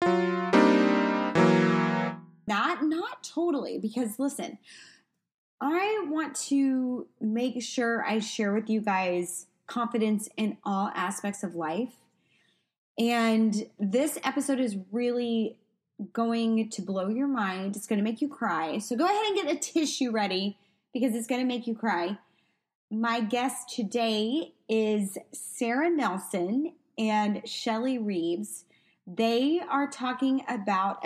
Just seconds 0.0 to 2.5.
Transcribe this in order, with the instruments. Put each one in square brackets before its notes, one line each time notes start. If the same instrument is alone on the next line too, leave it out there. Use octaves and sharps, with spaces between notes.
[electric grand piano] F#3 F4
G3 A#3 C4 D4 D#4
E3 F#3 A#3